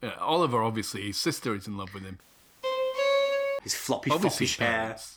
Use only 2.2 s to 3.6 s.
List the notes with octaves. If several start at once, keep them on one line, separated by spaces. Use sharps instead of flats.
C5
C#5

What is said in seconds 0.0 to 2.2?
Yeah, Oliver, obviously, his sister is in love with him.